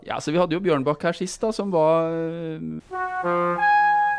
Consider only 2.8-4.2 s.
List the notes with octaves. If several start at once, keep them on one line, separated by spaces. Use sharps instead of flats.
F#4
F3
G#5